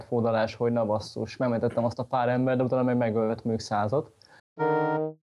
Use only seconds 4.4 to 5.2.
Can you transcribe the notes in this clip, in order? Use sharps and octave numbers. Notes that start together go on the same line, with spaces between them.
D3 D#3 A#4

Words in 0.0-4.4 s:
fordulás, hogy na basszus, megmentettem azt a pár ember, de utána meg megölt még százat.